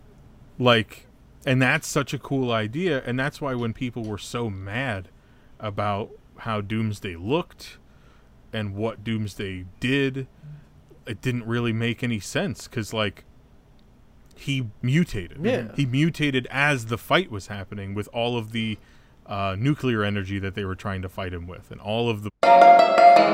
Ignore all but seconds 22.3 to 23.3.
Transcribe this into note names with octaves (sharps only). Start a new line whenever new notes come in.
F#3 A#3 C#4 F5
F5
E5
F5
E3 G#3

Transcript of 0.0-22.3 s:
like and that's such a cool idea and that's why when people were so mad about how doomsday looked and what doomsday did it didn't really make any sense because like he mutated Yeah. he mutated as the fight was happening with all of the uh, nuclear energy that they were trying to fight him with and all of the